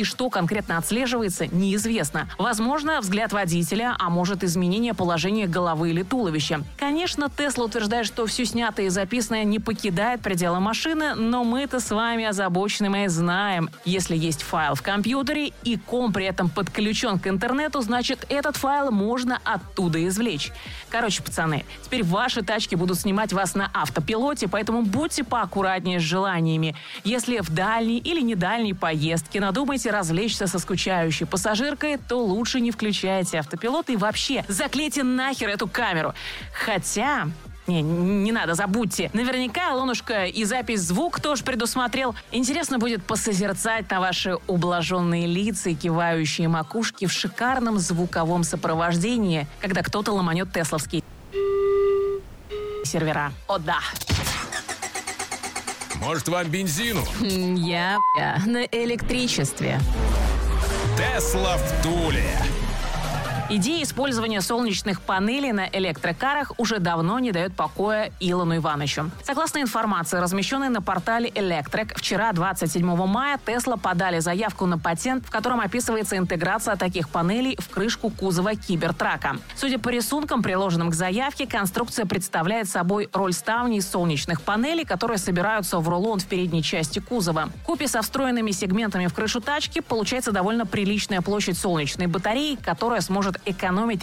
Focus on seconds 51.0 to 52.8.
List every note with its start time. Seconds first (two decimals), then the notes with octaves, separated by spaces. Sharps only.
51.33 G4
52.50 G#4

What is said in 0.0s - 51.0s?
что конкретно отслеживается, неизвестно. Возможно, взгляд водителя, а может изменение положения головы или туловища. Конечно, Тесла утверждает, что все снятое и записанное не покидает пределы машины, но мы-то с вами озабоченные знаем, если есть файл в компьютере и ком при этом подключен к интернету, значит этот файл можно оттуда извлечь. Короче, пацаны, теперь ваши тачки будут снимать вас на автопилоте, поэтому будьте поаккуратнее с желаниями. Если в дальней или недальней поездке надумаете развлечься со скучающей пассажиркой, то лучше не включайте автопилот и вообще заклейте нахер эту камеру. Хотя, не, не надо, забудьте. Наверняка Лонушка и запись звук тоже предусмотрел. Интересно будет посозерцать на ваши ублаженные лица и кивающие макушки в шикарном звуковом сопровождении, когда кто-то ломанет тесловские